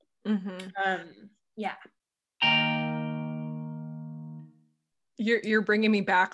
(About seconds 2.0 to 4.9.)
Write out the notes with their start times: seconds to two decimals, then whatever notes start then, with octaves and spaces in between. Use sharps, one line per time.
2.42 D#3 A#3 G5 A#5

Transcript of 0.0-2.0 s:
Mm-hmm. Um, yeah.